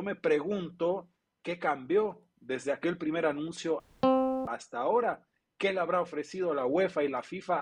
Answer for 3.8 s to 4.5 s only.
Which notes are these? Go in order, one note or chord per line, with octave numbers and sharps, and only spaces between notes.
C4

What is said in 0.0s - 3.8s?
me pregunto qué cambió desde aquel primer anuncio